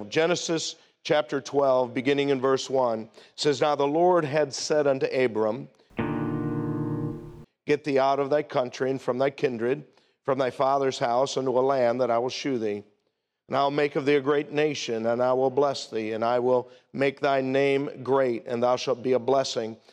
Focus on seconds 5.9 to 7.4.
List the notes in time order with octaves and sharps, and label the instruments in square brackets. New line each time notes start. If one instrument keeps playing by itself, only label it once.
[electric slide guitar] A#2 D3 D#3